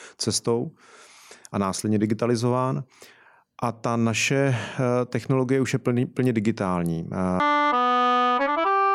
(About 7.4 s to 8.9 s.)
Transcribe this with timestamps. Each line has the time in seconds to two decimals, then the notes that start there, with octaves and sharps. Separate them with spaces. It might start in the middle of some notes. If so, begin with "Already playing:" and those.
Already playing: D4
7.72 B3
8.39 C#4
8.47 D4
8.57 E4
8.65 G4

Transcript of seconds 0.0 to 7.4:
cestou a následně digitalizován. A ta naše eh, technologie už je plně, plně digitální, eh,